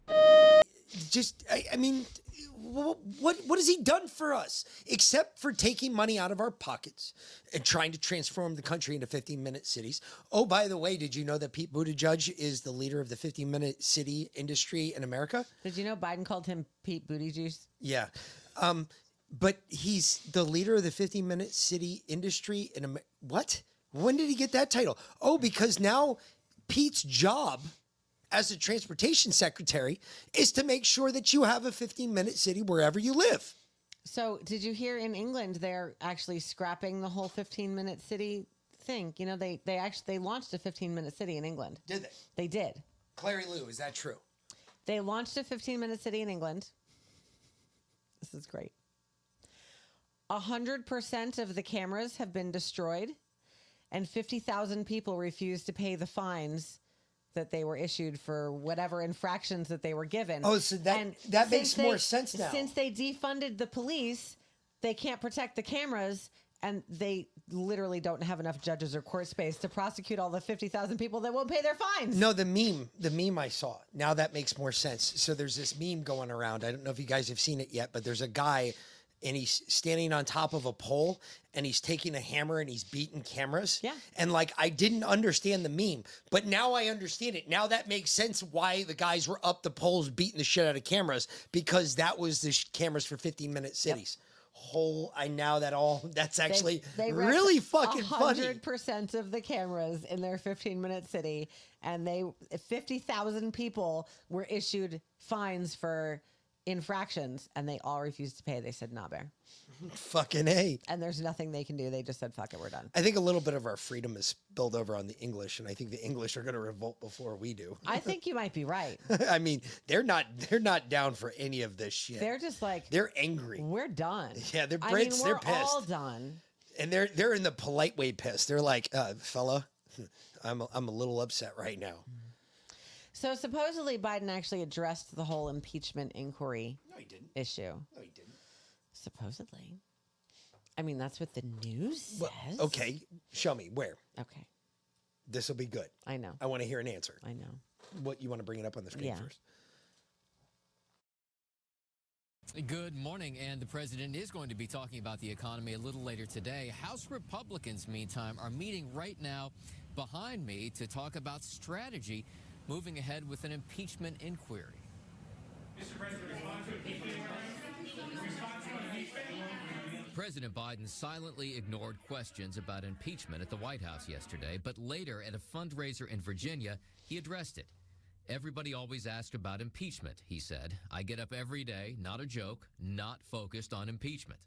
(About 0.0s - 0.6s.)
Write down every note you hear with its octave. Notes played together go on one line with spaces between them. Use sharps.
D#5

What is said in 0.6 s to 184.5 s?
Just, I, I mean, wh- what what has he done for us except for taking money out of our pockets and trying to transform the country into 15 minute cities? Oh, by the way, did you know that Pete Buttigieg is the leader of the 15 minute city industry in America? Did you know Biden called him Pete Booty Juice? Yeah. Um, but he's the leader of the 15 minute city industry in America. What? When did he get that title? Oh, because now Pete's job as a transportation secretary is to make sure that you have a 15 minute city wherever you live. So, did you hear in England they're actually scrapping the whole 15 minute city thing? You know, they they actually they launched a 15 minute city in England. Did they? They did. Clary Lou, is that true? They launched a 15 minute city in England. This is great. 100% of the cameras have been destroyed, and 50,000 people refused to pay the fines that they were issued for whatever infractions that they were given. Oh, so that- that makes since more sense now. Since they defunded the police, they can't protect the cameras. And they literally don't have enough judges or court space to prosecute all the 50,000 people that won't pay their fines. No, the meme, the meme I saw. Now that makes more sense. So there's this meme going around. I don't know if you guys have seen it yet, but there's a guy and he's standing on top of a pole and he's taking a hammer and he's beating cameras. Yeah. And like I didn't understand the meme, but now I understand it. Now that makes sense why the guys were up the poles beating the shit out of cameras because that was the sh- cameras for 15 minute cities. Whole I now that all that's actually really fucking funny. Hundred percent of the cameras in their 15 minute city, and they 50,000 people were issued fines for infractions, and they all refused to pay. They said, "Nah, bear." Fucking A. And there's nothing they can do. They just said, "Fuck it, we're done." I think a little bit of our freedom is spilled over on the English, and I think the English are going to revolt before we do. I think you might be right. I mean, they're not they're not down for any of this shit. They're just like they're angry. We're done. Yeah, they're I mean, they're we're pissed, all done. and they're they're in the polite way pissed. They're like, uh, fella, I'm a, I'm a little upset right now. So supposedly Biden actually addressed the whole impeachment inquiry No, he didn't. issue. No, he didn't. Supposedly. I mean, that's what the news says. Okay, show me where. Okay. This will be good. I know. I want to hear an answer. I know. What you want to bring it up on the screen Yeah. first? Good morning, and the president is going to be talking about the economy a little later today. House Republicans, meantime, are meeting right now behind me to talk about strategy moving ahead with an impeachment inquiry. President Biden silently ignored questions about impeachment at the White House yesterday, but later at a fundraiser in Virginia, he addressed it. Everybody always asks about impeachment, he said. I get up every day, not a joke, not focused on impeachment.